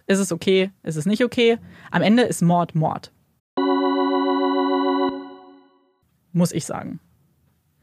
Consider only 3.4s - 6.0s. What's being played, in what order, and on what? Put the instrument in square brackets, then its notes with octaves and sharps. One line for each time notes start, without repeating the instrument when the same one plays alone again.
[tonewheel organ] C#4 F#4 B5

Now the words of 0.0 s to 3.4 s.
Ist es okay? Ist es nicht okay? Am Ende ist Mord Mord,